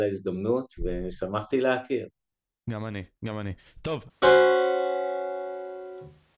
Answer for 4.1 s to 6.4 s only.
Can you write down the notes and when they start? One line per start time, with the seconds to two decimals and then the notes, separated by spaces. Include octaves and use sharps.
4.22 C#4 F#4 B4 C5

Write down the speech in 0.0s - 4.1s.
ההזדמנות, ושמחתי להכיר. גם אני, גם אני. טוב,